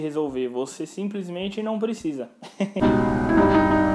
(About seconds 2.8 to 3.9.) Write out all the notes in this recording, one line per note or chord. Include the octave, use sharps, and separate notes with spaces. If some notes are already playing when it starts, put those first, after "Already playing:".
Already playing: C#2 B2 G3 D#4
E4
G2 G3 D#4
D#4
D#4